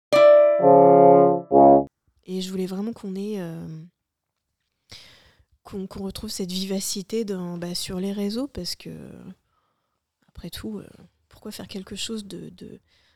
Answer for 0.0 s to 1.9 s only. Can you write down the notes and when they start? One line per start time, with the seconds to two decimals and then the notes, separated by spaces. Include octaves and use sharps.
0.13 E4 D5
0.62 C#3 F3
1.52 C#2 C#3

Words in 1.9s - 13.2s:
Et je voulais vraiment qu'on ait. qu'on retrouve cette vivacité bah, sur les réseaux, parce que, après tout, euh, pourquoi faire quelque chose de, de,